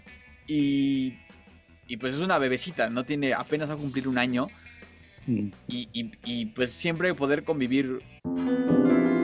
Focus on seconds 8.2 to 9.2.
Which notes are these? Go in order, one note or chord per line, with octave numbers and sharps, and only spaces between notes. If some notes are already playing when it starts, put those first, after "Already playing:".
F2
B3
C3 F3 G#3 B3 D4
F4
E4
F4